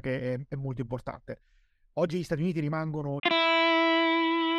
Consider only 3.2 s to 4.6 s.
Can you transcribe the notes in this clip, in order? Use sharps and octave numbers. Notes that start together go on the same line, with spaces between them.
F4
E4